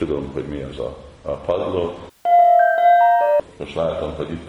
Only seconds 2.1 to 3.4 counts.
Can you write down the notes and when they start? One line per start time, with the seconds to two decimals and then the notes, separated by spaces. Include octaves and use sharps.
2.25 F5
2.39 E5
2.59 G6
2.78 F5
3.01 A#5
3.21 D5